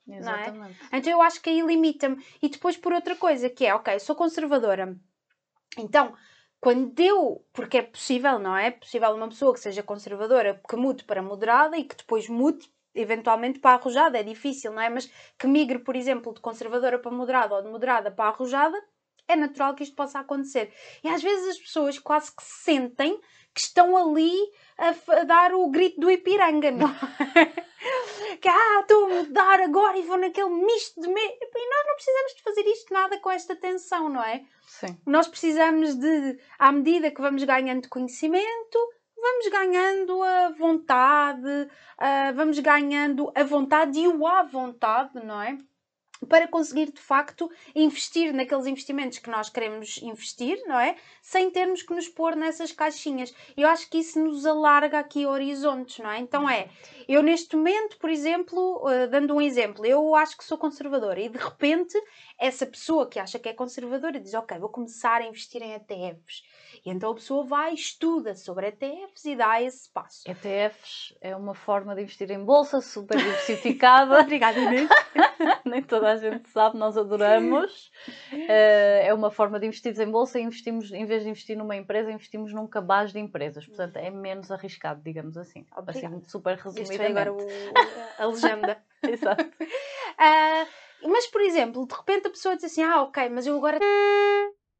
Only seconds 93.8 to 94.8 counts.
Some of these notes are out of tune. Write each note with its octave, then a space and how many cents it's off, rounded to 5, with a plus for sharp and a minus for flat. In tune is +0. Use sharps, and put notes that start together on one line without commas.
G#4 -35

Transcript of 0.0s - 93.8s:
Exatamente. Não é? Então eu acho que aí limita-me. E depois por outra coisa, que é, ok, sou conservadora. Então, quando eu, porque é possível, não é? É possível uma pessoa que seja conservadora que mude para moderada e que depois mude eventualmente para arrojada, é difícil, não é? Mas que migre, por exemplo, de conservadora para moderada ou de moderada para arrojada, é natural que isto possa acontecer. E às vezes as pessoas quase que sentem que estão ali a, dar o grito do Ipiranga, não é? que ah, estou a mudar agora e vou naquele misto de me... E nós não precisamos de fazer isto nada com esta tensão, não é? Sim. Nós precisamos de, à medida que vamos ganhando conhecimento, vamos ganhando a vontade, uh, vamos ganhando a vontade e o à vontade, não é? Para conseguir de facto investir naqueles investimentos que nós queremos investir, não é? Sem termos que nos pôr nessas caixinhas. Eu acho que isso nos alarga aqui horizontes, não é? Então é, eu neste momento, por exemplo, uh, dando um exemplo, eu acho que sou conservadora e de repente essa pessoa que acha que é conservadora diz, ok, vou começar a investir em ETFs. E então a pessoa vai, estuda sobre ETFs e dá esse passo. ETFs é uma forma de investir em bolsa super diversificada. Obrigada, Inês. Nem toda a gente sabe, nós adoramos. Uh, é uma forma de investir em bolsa e investimos, em vez de investir numa empresa, investimos num cabaz de empresas. Portanto, é menos arriscado, digamos assim. Obrigada. Assim, super resumidamente. agora o, a legenda. Exato. Uh, mas, por exemplo, de repente a pessoa diz assim: Ah, ok, mas eu agora